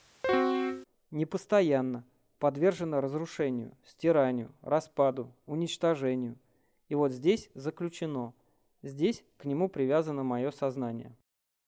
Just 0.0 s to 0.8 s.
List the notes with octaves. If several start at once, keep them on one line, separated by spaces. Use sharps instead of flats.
C4 F#4 C5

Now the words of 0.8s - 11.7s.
непостоянно, подвержено разрушению, стиранию, распаду, уничтожению. И вот здесь заключено, здесь к нему привязано мое сознание.